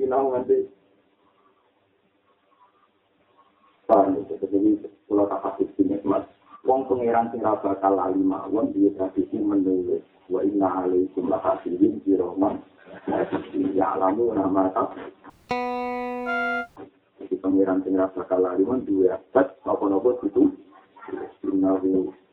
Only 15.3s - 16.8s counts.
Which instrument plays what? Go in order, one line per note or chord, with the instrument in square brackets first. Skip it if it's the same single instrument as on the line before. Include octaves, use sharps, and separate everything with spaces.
[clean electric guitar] B3
[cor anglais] F5